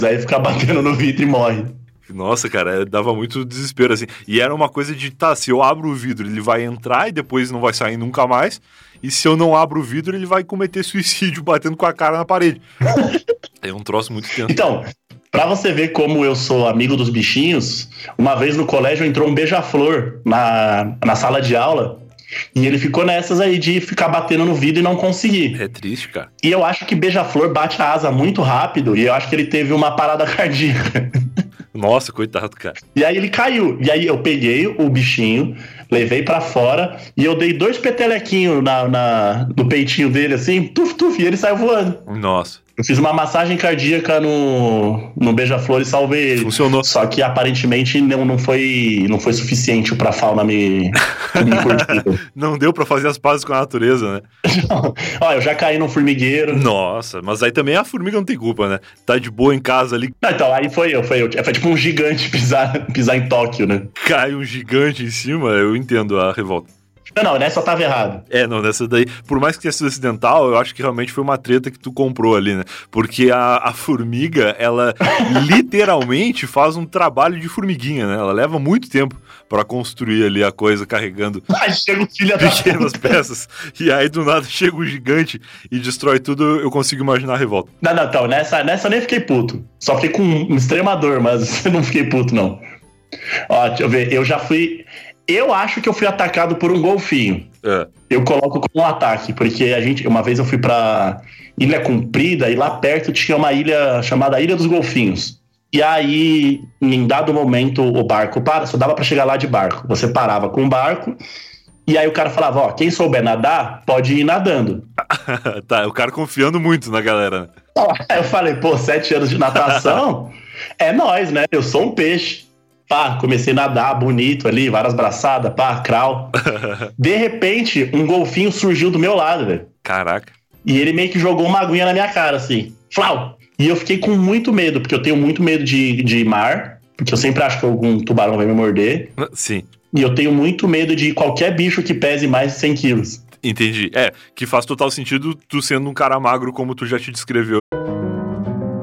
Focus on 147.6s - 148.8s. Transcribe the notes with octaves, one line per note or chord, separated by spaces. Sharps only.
D#3 B4
G#2
F#3
G#2
G3
B2
C4